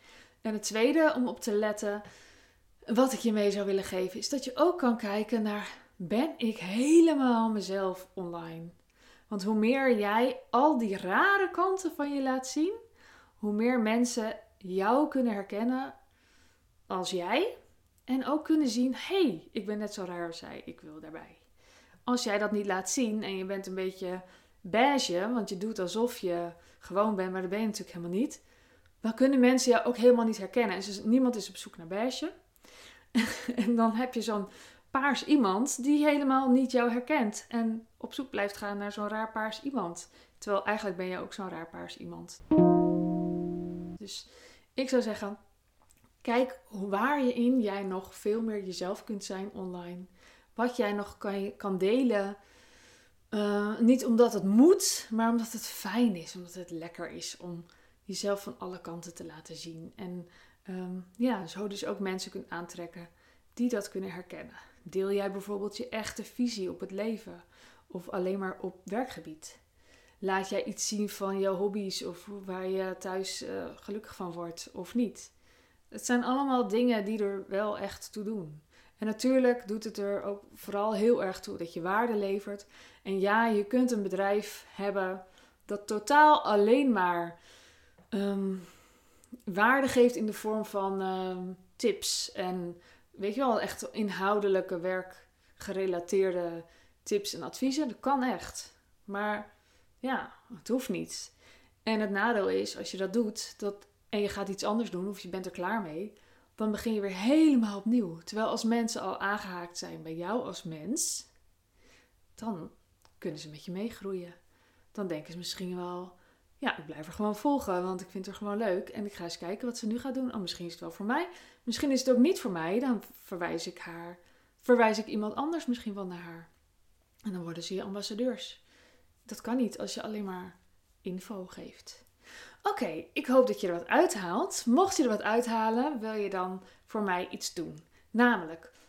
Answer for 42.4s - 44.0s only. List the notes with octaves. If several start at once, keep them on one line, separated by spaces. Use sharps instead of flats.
D#4
F3 F4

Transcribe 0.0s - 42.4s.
En het tweede om op te letten, wat ik je mee zou willen geven, is dat je ook kan kijken naar: ben ik helemaal mezelf online? Want hoe meer jij al die rare kanten van je laat zien, hoe meer mensen jou kunnen herkennen als jij. En ook kunnen zien: hé, hey, ik ben net zo raar als zij, ik wil daarbij. Als jij dat niet laat zien en je bent een beetje beige, want je doet alsof je gewoon bent, maar dat ben je natuurlijk helemaal niet. Dan kunnen mensen jou ook helemaal niet herkennen. En dus niemand is op zoek naar beige. en dan heb je zo'n paars iemand die helemaal niet jou herkent. En op zoek blijft gaan naar zo'n raar paars iemand. Terwijl eigenlijk ben je ook zo'n raar paars iemand.